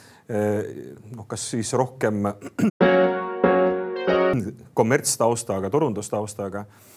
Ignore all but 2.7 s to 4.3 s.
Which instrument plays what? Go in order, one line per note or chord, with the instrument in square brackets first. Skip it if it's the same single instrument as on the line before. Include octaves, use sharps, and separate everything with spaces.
[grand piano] F#3 A#3 C#4 [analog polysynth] F#4 A#4
[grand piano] F#3 A#3 C#4
[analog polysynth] C5
[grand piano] F#3 C#4 G#4 D#5 [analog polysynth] F#4 A#4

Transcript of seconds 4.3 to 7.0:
kommertstaustaga, turundustaustaga,